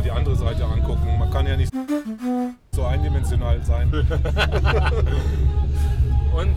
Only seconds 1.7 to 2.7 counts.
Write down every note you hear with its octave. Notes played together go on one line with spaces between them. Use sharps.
C4
D4
A3
B3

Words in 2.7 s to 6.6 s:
so eindimensional sein. Und